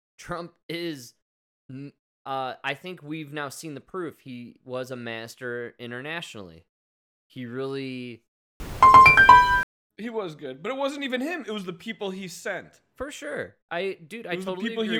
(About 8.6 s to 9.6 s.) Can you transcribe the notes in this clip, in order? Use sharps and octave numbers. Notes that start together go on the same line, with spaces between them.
C6
C6
D7
G6
B5